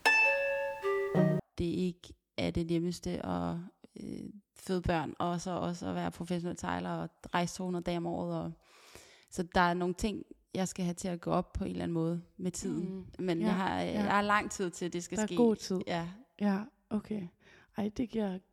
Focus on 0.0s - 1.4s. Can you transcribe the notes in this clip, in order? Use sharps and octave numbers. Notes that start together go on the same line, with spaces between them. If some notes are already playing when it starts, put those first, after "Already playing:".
A5
C#5
G4
D#3 F#3 D#4 D#5